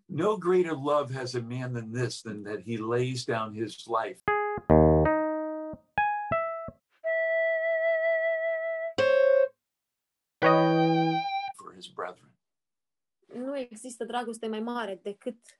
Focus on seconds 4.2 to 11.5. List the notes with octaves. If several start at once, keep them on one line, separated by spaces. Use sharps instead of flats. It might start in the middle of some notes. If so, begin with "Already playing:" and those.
G#4
D#2
D#4
G#5
E5
E5
C5 C#5
E3 B4 C#5 D#5 G5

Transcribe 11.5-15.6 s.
for his brethren. Nu există dragoste mai mare decât,